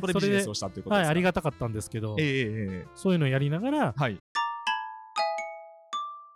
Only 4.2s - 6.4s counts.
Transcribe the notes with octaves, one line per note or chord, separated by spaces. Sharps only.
A#5 D6 A6
A5 B5 G#6 F#7 G7
E5 G#5 D#6
C#7
D6